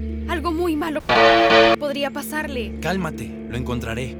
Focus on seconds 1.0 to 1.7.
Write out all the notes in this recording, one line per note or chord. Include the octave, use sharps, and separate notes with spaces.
A#2
A2
A2